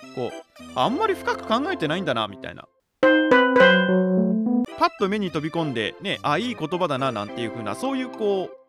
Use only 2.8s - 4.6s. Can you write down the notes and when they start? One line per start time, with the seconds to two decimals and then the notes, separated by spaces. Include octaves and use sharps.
3.03 D#4 C5
3.31 C4 B4
3.56 B4
3.60 F#3 C5
3.89 F#3
4.18 A3
4.46 B3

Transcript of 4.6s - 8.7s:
パッと目に飛び込んでねあいい言葉だななんていう風なそういうこう